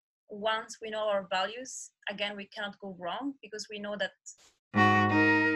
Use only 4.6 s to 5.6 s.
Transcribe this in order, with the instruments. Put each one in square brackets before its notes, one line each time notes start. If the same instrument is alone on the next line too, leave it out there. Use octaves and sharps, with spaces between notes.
[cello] G#2 F#4
D#4 A#4